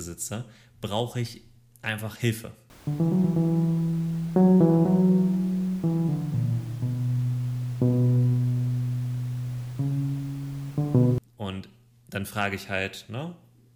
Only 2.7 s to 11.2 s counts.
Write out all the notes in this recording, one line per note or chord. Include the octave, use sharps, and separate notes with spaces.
D3
E3
F#3
E3
E3
F#3
E3
F#3
E3
D3
A#2
B2
B2
C#3
D3
B2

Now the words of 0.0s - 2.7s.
sitze, brauche ich einfach Hilfe.